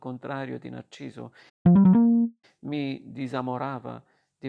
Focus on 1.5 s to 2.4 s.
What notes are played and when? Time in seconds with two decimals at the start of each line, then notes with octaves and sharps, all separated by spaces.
1.66 F3
1.75 G3
1.85 F#3
1.95 A#3